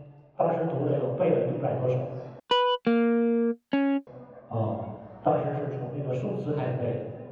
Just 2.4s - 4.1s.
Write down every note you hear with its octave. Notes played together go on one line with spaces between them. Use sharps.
B4
A#3
C#4